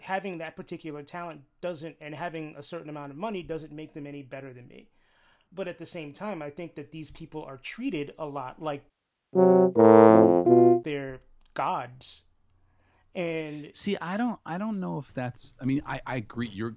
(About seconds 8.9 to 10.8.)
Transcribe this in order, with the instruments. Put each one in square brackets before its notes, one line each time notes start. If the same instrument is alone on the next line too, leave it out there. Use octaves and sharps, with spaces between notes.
[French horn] C3 [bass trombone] F#3
[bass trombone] A2 [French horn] A#4
[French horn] F2
[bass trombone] B2 [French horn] F4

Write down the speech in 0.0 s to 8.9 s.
having that particular talent doesn't and having a certain amount of money doesn't make them any better than me. But at the same time, I think that these people are treated a lot like